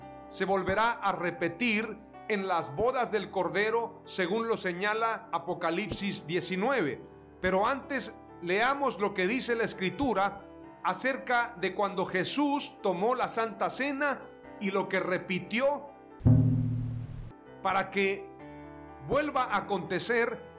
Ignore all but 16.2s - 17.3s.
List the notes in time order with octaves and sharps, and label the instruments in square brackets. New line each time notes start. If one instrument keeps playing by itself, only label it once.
[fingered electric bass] A#2 D#3 B3 C4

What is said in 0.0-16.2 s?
se volverá a repetir en las bodas del Cordero, según lo señala Apocalipsis 19. Pero antes leamos lo que dice la Escritura acerca de cuando Jesús tomó la Santa Cena y lo que repitió